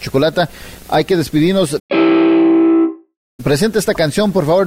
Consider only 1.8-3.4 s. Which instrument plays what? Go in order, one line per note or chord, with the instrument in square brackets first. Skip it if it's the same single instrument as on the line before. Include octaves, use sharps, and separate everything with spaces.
[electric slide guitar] E4 G4 C#5